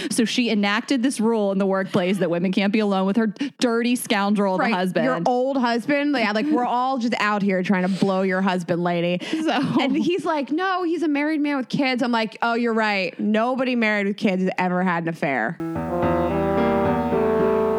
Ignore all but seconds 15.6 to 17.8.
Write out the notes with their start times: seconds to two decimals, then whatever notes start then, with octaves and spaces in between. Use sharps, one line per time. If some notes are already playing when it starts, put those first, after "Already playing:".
Already playing: E3
15.75 E2
15.89 F3
16.02 E2
16.30 E3 G3
16.57 A#3
16.85 E2
17.12 G3 A3
17.39 G3